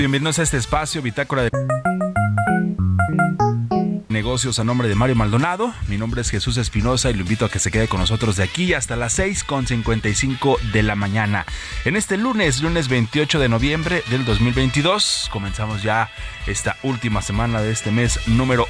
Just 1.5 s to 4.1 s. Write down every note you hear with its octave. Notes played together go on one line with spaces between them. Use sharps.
C3 C#5
D#5
F#3 F5
D#5
G#2 F5
F5
F3 G#3 F#5
F#2
F5
D#3 F#3
F5
A#2 G#4
F3 G#3 F#4